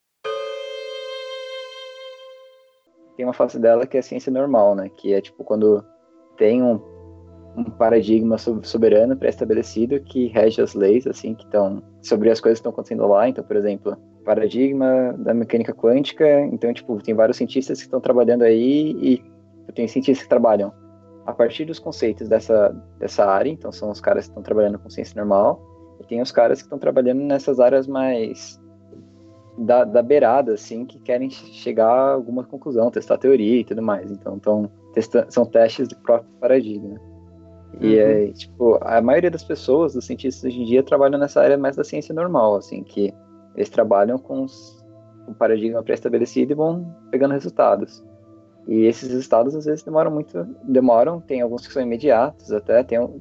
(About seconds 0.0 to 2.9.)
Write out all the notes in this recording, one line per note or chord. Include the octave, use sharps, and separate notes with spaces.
A4 C5 C#5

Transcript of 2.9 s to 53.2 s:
tem uma fase dela que é a ciência normal, né, que é tipo quando tem um, um paradigma soberano pré-estabelecido que rege as leis, assim, que estão sobre as coisas que estão acontecendo lá, então, por exemplo, paradigma da mecânica quântica, então, tipo, tem vários cientistas que estão trabalhando aí e tem cientistas que trabalham a partir dos conceitos dessa, dessa área, então são os caras que estão trabalhando com ciência normal, e tem os caras que estão trabalhando nessas áreas mais da, da beirada, assim, que querem chegar a alguma conclusão, testar teoria e tudo mais. Então, tão testa são testes do próprio paradigma. E uhum. é, tipo, a maioria das pessoas, dos cientistas hoje em dia, trabalham nessa área mais da ciência normal, assim, que eles trabalham com o paradigma pré-estabelecido e vão pegando resultados. E esses resultados às vezes demoram muito, demoram, tem alguns que são imediatos até, tem,